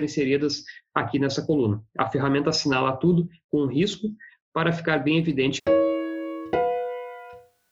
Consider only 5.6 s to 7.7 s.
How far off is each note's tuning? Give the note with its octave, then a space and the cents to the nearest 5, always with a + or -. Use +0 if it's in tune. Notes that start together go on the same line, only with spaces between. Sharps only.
E4 -25 A#4 +10 C#5 +0
B4 +0 F5 +25